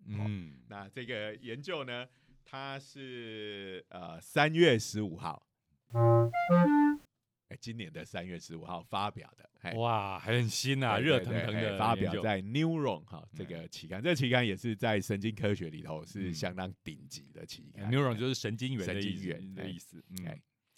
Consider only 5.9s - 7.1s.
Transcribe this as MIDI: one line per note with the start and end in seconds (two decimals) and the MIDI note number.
5.93 6.23 46
6.34 6.45 77
6.49 6.64 53
6.64 6.88 62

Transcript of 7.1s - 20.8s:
哎，今年的三月十五号发表的，哇，很新啊，热腾腾的发表在《Neuron》哈这个期刊，这个期刊也是在神经科学里头是相当顶级的期刊。Neuron 就是神经元神经元的意思，哎，